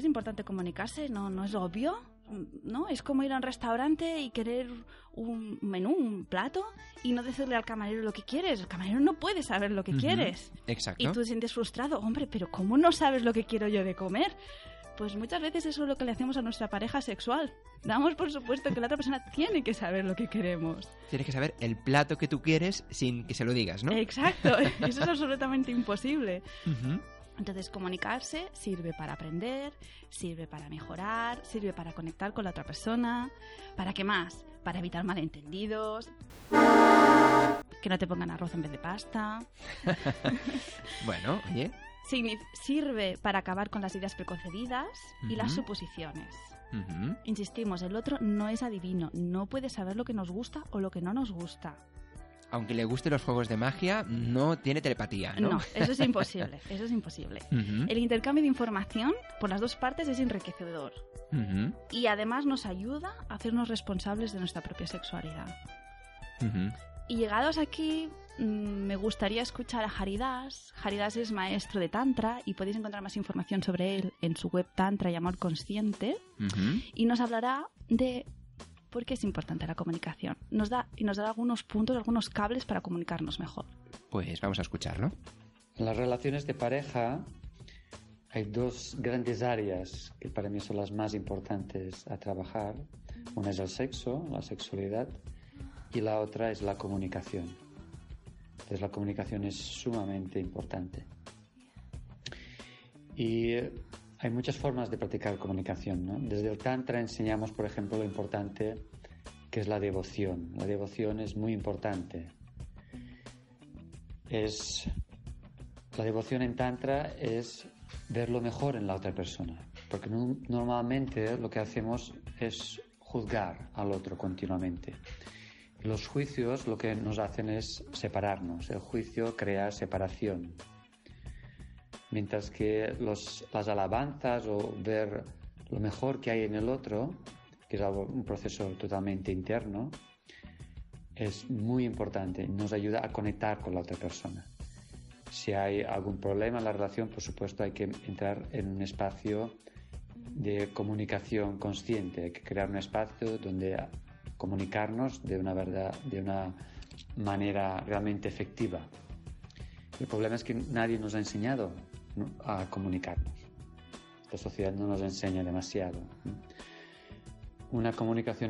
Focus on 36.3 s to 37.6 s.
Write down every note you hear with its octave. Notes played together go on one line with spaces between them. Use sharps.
C3 A#3 D4 D#4 G#4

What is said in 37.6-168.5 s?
que no te pongan arroz en vez de pasta. Bueno, oye. Sirve para acabar con las ideas preconcebidas y las suposiciones. Insistimos, el otro no es adivino, no puede saber lo que nos gusta o lo que no nos gusta. Aunque le gusten los juegos de magia, no tiene telepatía, ¿no? No, eso es imposible, eso es imposible. El intercambio de información por las dos partes es enriquecedor y además nos ayuda a hacernos responsables de nuestra propia sexualidad. Y llegados aquí, mm, me gustaría escuchar a Haridas. Haridas es maestro de Tantra y podéis encontrar más información sobre él en su web Tantra y Amor Consciente. Y nos hablará de por qué es importante la comunicación. Nos da, y nos dará algunos puntos, algunos cables para comunicarnos mejor. Pues vamos a escucharlo. En las relaciones de pareja hay dos grandes áreas que para mí son las más importantes a trabajar. Una es el sexo, la sexualidad, y la otra es la comunicación. Entonces la comunicación es sumamente importante. Y eh, hay muchas formas de practicar comunicación. ¿no? Desde el Tantra enseñamos, por ejemplo, lo importante que es la devoción. La devoción es muy importante. Es la devoción en Tantra es ver lo mejor en la otra persona, porque no- normalmente lo que hacemos es juzgar al otro continuamente. Los juicios lo que nos hacen es separarnos. El juicio crea separación. Mientras que las alabanzas o ver lo mejor que hay en el otro, que es un proceso totalmente interno, es muy importante. Nos ayuda a conectar con la otra persona. Si hay algún problema en la relación, por supuesto hay que entrar en un espacio de comunicación consciente, hay que crear un espacio donde comunicarnos de una verdad, de una manera realmente efectiva. El problema es que nadie nos ha enseñado a comunicarnos. La sociedad no nos enseña demasiado. Una comunicación